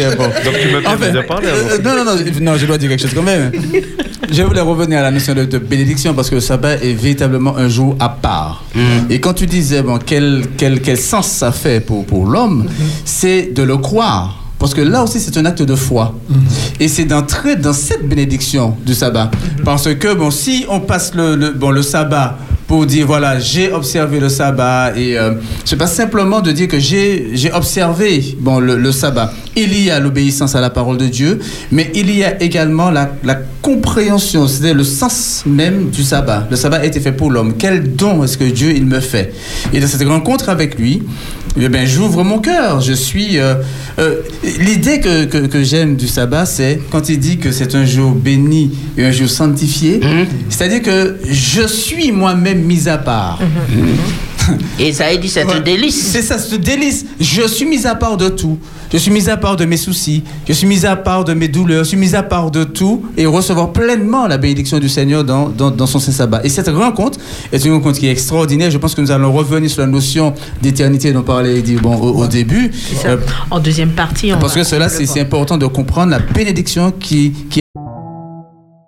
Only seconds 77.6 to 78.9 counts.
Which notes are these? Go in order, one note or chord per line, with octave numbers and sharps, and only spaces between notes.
D3
A#2
E3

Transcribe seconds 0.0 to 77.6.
euh, bon. Donc tu me En permets fait, de parler euh, avant. non, non, non, non, je dois dire quelque chose quand même. Je voulais revenir à la notion de, de bénédiction parce que le sabbat est véritablement un jour à part. Et quand tu disais, bon, quel, quel, quel sens ça fait pour, pour l'homme, c'est de le croire. Parce que là aussi, c'est un acte de foi. Et c'est d'entrer dans cette bénédiction du sabbat. Parce que, bon, si on passe le, le- bon, le sabbat pour dire, voilà, j'ai observé le sabbat, et euh, c'est pas simplement de dire que j'ai j'ai observé bon, le, le sabbat. Il y a l'obéissance à la parole de Dieu, mais il y a également la, la compréhension, c'est-à-dire le sens même du sabbat. Le sabbat a été fait pour l'homme. Quel don est-ce que Dieu il me fait? Et dans cette rencontre avec lui, eh ben, j'ouvre mon cœur. Je suis. euh, euh, L'idée que, que, que j'aime du sabbat, c'est quand il dit que c'est un jour béni et un jour sanctifié, c'est-à-dire que je suis moi-même mis à part. Et ça dit, c'est un délice. C'est ça, c'est un délice. Je suis mis à part de tout. Je suis mis à part de mes soucis. Je suis mis à part de mes douleurs. Je suis mis à part de tout et recevoir pleinement la bénédiction du Seigneur dans, dans, dans son saint sabbat. Et cette rencontre est une rencontre qui est extraordinaire. Je pense que nous allons revenir sur la notion d'éternité dont parlait bon, au, au début. Euh, en deuxième partie, on parce que cela, c'est important de comprendre la bénédiction qui, qui